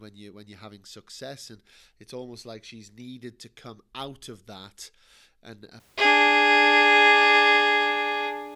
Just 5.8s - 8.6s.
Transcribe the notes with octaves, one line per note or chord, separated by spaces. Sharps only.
D4 G#4